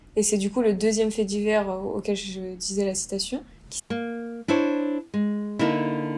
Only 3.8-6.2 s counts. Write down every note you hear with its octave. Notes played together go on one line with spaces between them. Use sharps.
A#3
D4 E4 C5 C#5
G#3
D3 A#3 D#4 E4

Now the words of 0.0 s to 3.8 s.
Et c'est du coup le deuxième fait divers euh, auquel je disais la citation qui